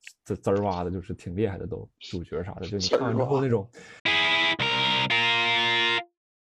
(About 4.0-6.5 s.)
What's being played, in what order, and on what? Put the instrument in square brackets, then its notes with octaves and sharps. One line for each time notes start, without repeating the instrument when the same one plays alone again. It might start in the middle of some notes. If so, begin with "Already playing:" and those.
[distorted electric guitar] E4 G#4
C2 A#4
F4 A#4